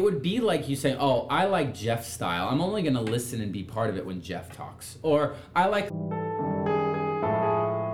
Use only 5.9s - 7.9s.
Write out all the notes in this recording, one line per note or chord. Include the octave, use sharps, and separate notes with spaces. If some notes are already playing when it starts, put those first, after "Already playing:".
Already playing: G#2 E3 G3
A4
F#2 D#3 G3 A4
G#4
G#4
A2 F3 G#3 A4
G#4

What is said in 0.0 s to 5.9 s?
would be like you saying, "Oh, I like Jeff's style. I'm only going to listen and be part of it when Jeff talks." Or I like